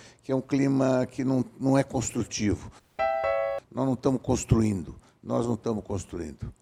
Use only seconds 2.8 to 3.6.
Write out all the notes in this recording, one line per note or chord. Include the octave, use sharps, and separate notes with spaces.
E5 G5
C#5 E5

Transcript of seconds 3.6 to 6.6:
Nós não estamos construindo, nós não estamos construindo.